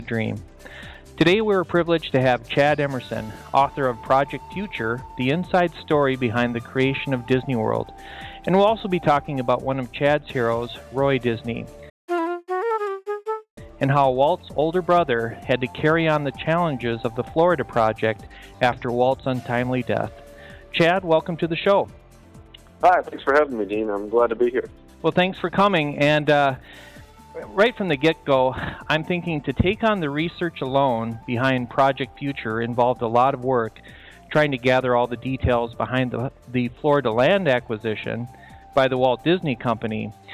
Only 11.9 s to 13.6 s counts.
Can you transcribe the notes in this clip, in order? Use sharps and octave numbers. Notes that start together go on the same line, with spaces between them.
F4
E4
F4
F#4
A#4
A4
G#4
G4
G#4
A4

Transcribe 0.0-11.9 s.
dream. Today we're privileged to have Chad Emerson, author of Project Future, the inside story behind the creation of Disney World. And we'll also be talking about one of Chad's heroes, Roy Disney,